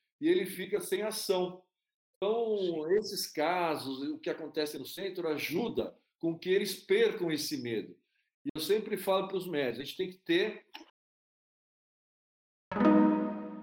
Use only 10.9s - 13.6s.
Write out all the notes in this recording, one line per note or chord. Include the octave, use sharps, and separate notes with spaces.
F#3 G#3 B3 D#4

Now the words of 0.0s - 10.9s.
e ele fica sem ação. Então, esses casos, o que acontece no centro, ajuda com que eles percam esse medo. E eu sempre falo para os médicos, a gente tem que ter